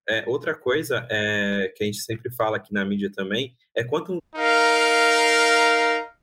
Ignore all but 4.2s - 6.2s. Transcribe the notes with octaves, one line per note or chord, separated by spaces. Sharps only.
D#4 A#4 F5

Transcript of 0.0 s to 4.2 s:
É, outra coisa é, que a gente sempre fala aqui na mídia também é quanto